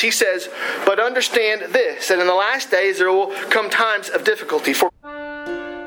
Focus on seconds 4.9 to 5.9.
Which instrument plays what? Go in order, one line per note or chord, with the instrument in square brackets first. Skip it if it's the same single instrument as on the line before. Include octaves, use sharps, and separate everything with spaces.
[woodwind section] D4
[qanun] F4 C#5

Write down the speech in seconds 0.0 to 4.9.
He says, But understand this, that in the last days there will come times of difficulty, for